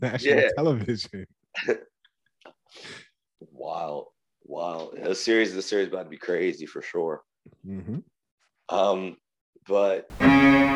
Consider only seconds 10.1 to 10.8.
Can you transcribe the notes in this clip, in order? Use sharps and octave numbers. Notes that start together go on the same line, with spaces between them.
C#3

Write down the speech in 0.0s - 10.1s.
national Yeah. television. Wild, wild. The series, the series about to be crazy for sure. Mhm. Um, but